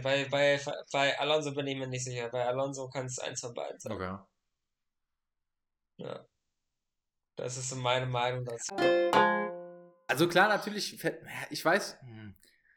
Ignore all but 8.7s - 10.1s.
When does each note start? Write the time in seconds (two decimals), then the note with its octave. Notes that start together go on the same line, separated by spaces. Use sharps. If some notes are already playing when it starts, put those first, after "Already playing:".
Already playing: G3
8.78 F4 C5
9.13 F3 G#3